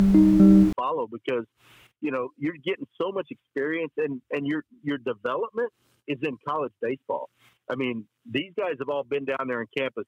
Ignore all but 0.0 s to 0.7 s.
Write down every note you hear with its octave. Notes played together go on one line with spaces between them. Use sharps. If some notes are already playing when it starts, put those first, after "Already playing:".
Already playing: G3
D#4
G3